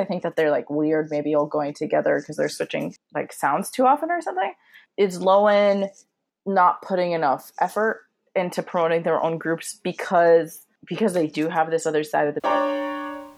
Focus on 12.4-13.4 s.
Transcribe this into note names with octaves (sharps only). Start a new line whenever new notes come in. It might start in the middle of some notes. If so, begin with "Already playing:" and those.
D4 C#5 D5 G5 A#5 C6